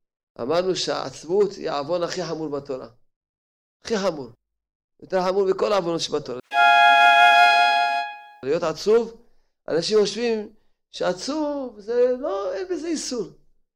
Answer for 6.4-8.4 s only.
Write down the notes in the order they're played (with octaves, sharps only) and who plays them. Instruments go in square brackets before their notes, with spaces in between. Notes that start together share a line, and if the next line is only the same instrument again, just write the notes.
[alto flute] F5 [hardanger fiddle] G#5